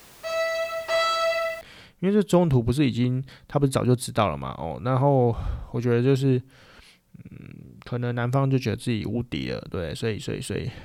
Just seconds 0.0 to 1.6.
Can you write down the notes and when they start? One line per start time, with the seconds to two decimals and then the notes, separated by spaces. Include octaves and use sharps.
0.24 E5
0.88 E5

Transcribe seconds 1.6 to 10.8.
因为这中途不是已经他不是早就知道了嘛？哦，然后我觉得就是，嗯，可能男方就觉得自己无敌了，对，所以所以所以，